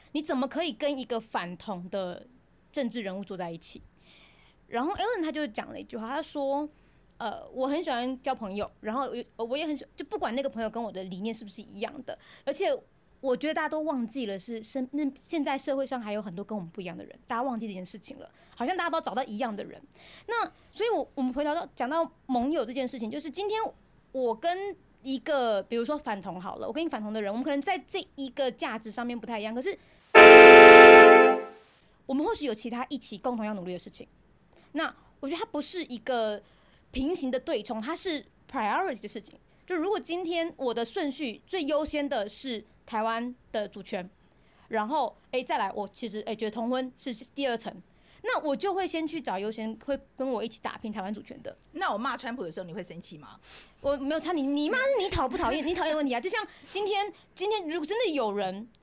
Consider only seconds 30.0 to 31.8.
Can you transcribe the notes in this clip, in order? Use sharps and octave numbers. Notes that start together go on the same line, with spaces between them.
G3 G#3 C4 F4 A4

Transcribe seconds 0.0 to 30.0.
你怎么可以跟一个反同的政治人物坐在一起？然后 Ellen 他就讲了一句话，他说：“呃，我很喜欢交朋友，然后我也很喜，就不管那个朋友跟我的理念是不是一样的，而且我觉得大家都忘记了是身那现在社会上还有很多跟我们不一样的人，大家忘记这件事情了，好像大家都找到一样的人。那所以我，我们回头到讲到盟友这件事情，就是今天我跟一个比如说反同好了，我跟你反同的人，我们可能在这一个价值上面不太一样，可是